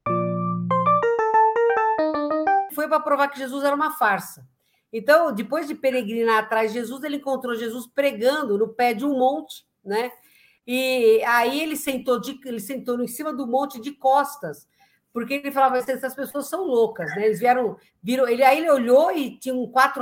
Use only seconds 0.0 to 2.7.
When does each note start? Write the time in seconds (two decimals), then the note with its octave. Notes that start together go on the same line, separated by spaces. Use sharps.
0.06 A#2 F3 D5 D6
0.71 C5 C6
0.86 D5 D6
1.03 A#4 A#5
1.19 A4 A5
1.34 A4 A5
1.56 A#4 A#5
1.70 G5
1.77 A4 A5
1.98 D#4 D#5
2.14 D4 D5
2.30 D#4 D#5
2.47 G4 G5